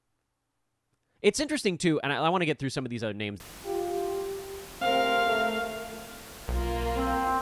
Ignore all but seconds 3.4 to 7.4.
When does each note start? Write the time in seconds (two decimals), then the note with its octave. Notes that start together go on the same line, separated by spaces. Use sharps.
3.65 F4 G4
4.82 C3 A3 C4 A#4 F5
5.27 A3
6.48 B1 A#3 F4
6.96 C4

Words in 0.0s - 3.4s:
It's interesting too, and I, I want to get through some of these other names